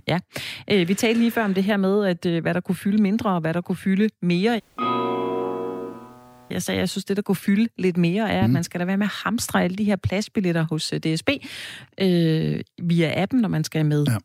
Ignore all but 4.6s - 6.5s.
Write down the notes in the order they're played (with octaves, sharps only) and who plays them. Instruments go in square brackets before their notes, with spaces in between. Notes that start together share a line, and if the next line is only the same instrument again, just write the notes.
[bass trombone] F#2 [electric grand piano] B2 D#6 [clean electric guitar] A#3 C#4 E4 [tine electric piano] B3 F4